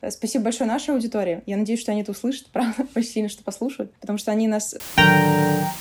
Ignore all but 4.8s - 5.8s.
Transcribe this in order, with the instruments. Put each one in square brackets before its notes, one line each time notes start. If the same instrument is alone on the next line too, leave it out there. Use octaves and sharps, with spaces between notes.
[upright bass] A2 F#3 [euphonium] D3 [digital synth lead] D#3 [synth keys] G5 A#5